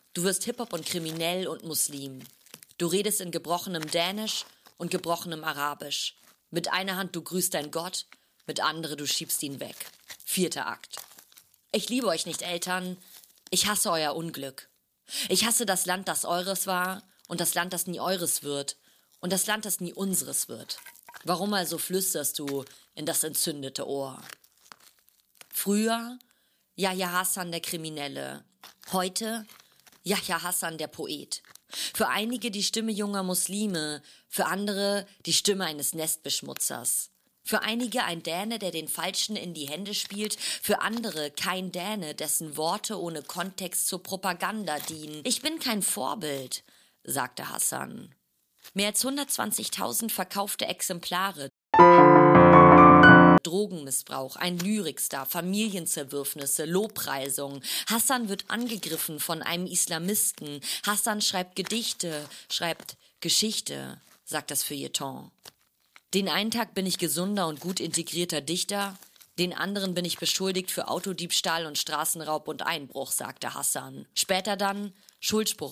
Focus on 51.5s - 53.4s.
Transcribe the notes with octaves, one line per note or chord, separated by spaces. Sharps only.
A5
F3 B5
D3
D3
F2
D3 C#6
D3
D6
F2
F#6
F2